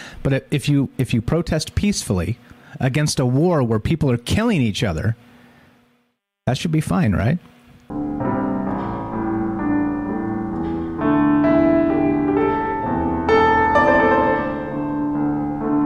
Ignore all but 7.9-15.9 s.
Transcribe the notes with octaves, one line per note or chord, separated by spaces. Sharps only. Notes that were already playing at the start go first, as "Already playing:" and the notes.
Already playing: D2 C3 G3
C3 G3
A1
A2 G3
A1 D4
A2 G3
E2
D3 A3
E2 E4
D3 A3 G4
G4
E1 A4
E2 C3
E1 A4
E2 C3 D5
C5
A4
C5
D2
D3 A3
D2
D3 A3